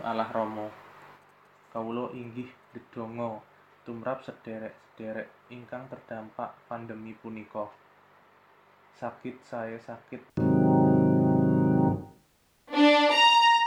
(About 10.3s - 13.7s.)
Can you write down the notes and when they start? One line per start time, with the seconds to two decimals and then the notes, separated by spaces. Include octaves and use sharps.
10.37 G#2 C3 D#3 F#3
12.76 D4
13.12 A#5